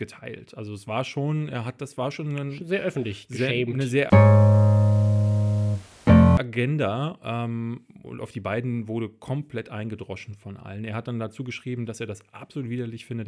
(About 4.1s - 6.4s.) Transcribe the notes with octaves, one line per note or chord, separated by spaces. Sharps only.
G#2 C#5
F2 C3 A3 D5